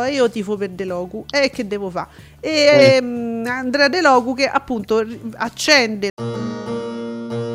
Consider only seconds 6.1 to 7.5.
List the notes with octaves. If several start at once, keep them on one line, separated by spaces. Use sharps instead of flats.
A#2
G#2
A#2
A#2